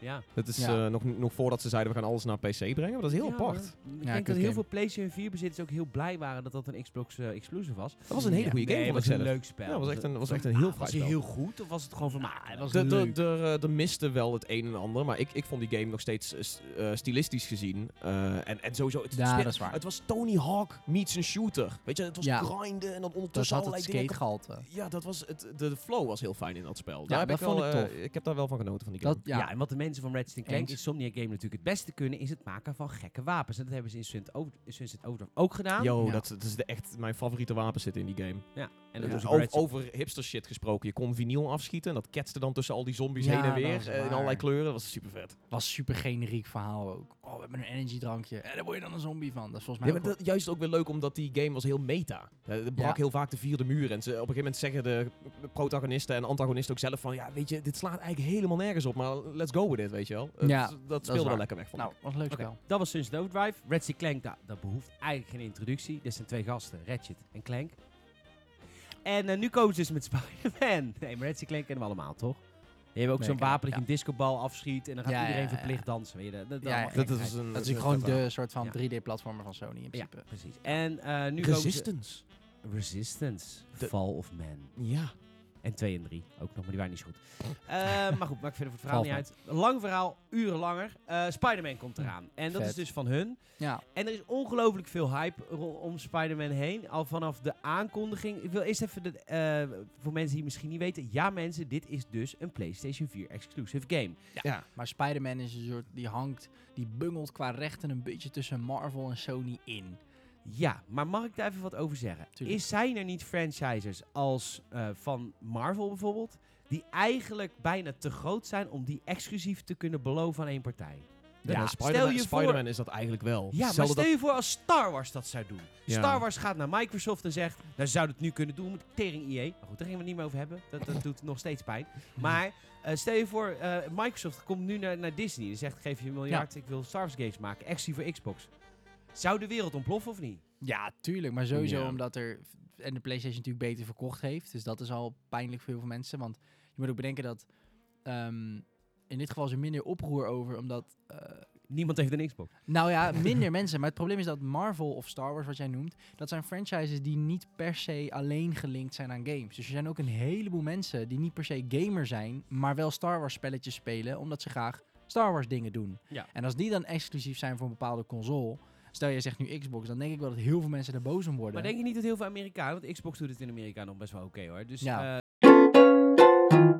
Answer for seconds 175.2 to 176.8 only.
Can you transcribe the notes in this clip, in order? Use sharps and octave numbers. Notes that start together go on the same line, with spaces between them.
B3 C#4 F4 G4 A4
C#4 B4 C#5 F5
F4 B4 C5 F#5 A5
D#3 E3 F4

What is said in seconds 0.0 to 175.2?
Ja. Dat is Ja. eh, nog, nog voordat ze zeiden we gaan alles naar PC brengen. Maar dat is heel Ja, apart. Ik denk dat heel game. veel PlayStation 4 bezitters ook heel blij waren dat dat een Xbox eh, exclusive was. Dat was een hele Ja. goede game nee, het ik was een leuk spel. Ja, was echt een, was echt een heel Ah, fijn Was hij heel goed of was het gewoon vermakelijk? hij was De- de- leuk. de- de- Er miste wel het een en ander, maar ik, ik vond die game nog steeds stilistisch gezien. eh, en, en sowieso, het, Ja, dat is waar. het was Tony Hawk meets een shooter. Weet je, het was grinden en dan Dat ondertussen had het skategehalte. Ja, dat was het, de, de flow was heel fijn in dat spel. Ja, Daar heb dat ik, wel, vond ik eh, tof. ik heb daar wel van genoten van die game. Dat, Ja. ja, en wat de mensen van Ratchet Clank Eens. Insomniac Game natuurlijk het beste kunnen, is het maken van gekke wapens. En dat hebben ze in Sunset Over- in Sunset Overdrive ook gedaan. Yo, Ja. dat, dat is de, echt mijn favoriete wapen zitten in die game. Ja. En En dat dus is over, over hipster shit gesproken. Je kon vinyl afschieten en dat ketste dan tussen al die zombies Ja, heen en dat weer. eh, in allerlei kleuren. Dat was super vet. was super generiek verhaal ook. Oh, we hebben een energy drankje. En daar word je dan een zombie van. Dat is volgens Ja, mij maar ook dat, juist ook weer leuk omdat die game was heel meta. Eh, Het brak Ja. Heel vaak de vierde muur. En ze, op een gegeven moment zeggen de protagonisten en antagonisten ook zelf van... Ja, weet je, dit slaat eigenlijk helemaal nergens op. Maar let's go with it, weet je wel. Ja, dat speelde wel lekker weg van. wel. Nou, was een leuk Oké, spel. dat was Sunset Overdrive. Ratchet Clank, nou, dat behoeft eigenlijk geen introductie. Dit zijn twee gasten, Ratchet en Clank. En eh, nu komen ze dus met Spider-Man. Nee, maar Ratchet Clank kennen we allemaal, toch? Die hebben ook Nee, zo'n wapen dat je ja. een discobal afschiet en dan gaat Ja, iedereen ja, ja, verplicht dansen. Weet je, dat, dat, dat, is een, Dat is gewoon de soort van Ja. 3D-platformer van Sony in Ja, principe. precies. En eh, nu komen ze... Resistance. De- Fall of Man. Ja. En 2 en 3 ook nog, maar die waren niet zo goed. Eh, maar goed, maakt verder voor het verhaal niet uit. Lang verhaal, uren langer. Eh Spider-Man komt eraan. En dat Vet. is dus van hun. Ja, En er is ongelooflijk veel hype om Spider-Man heen. Al vanaf de aankondiging. Ik wil eerst even, de, eh, voor mensen die misschien niet weten. Ja mensen, dit is dus een PlayStation 4 exclusive game. Ja. maar Spider-Man is een soort, die hangt, die bungelt qua rechten een beetje tussen Marvel en Sony in. Ja, maar mag ik daar even wat over zeggen? Tuurlijk. Is, zijn er niet franchises als eh, van Marvel bijvoorbeeld... die eigenlijk bijna te groot zijn om die exclusief te kunnen beloven aan één partij? Ja, stel Spider-Man, je voor- Spider-Man is dat eigenlijk wel. Ja, maar stel je voor als Star Wars dat zou doen. Ja. Star Wars gaat naar Microsoft en zegt... Nou, zouden het nu kunnen doen met tering EA. Maar goed, daar gaan we het niet meer over hebben. Dat, dat doet nog steeds pijn. Maar eh, stel je voor, eh, Microsoft komt nu naar, naar Disney. En zegt, geef je een miljard, ik wil Star Wars games maken. Exclusief voor Xbox. Zou de wereld ontploffen of niet? Ja, tuurlijk. Maar sowieso Ja. omdat er... En de PlayStation natuurlijk beter verkocht heeft. Dus dat is al pijnlijk voor heel veel mensen. Want je moet ook bedenken dat... ehm, in dit geval is er minder oproer over, omdat... eh, Niemand heeft een Xbox. nou ja, minder mensen. Maar het probleem is dat Marvel of Star Wars, wat jij noemt... dat zijn franchises die niet per se alleen gelinkt zijn aan games. Dus er zijn ook een heleboel mensen die niet per se gamer zijn... maar wel Star Wars spelletjes spelen, omdat ze graag Star Wars dingen doen. Ja. En als die dan exclusief zijn voor een bepaalde console... Stel, jij zegt nu Xbox, dan denk ik wel dat heel veel mensen er boos om worden. Maar denk je niet dat heel veel Amerikanen... Want Xbox doet het in Amerika nog best wel oké hoor. Dus Ja.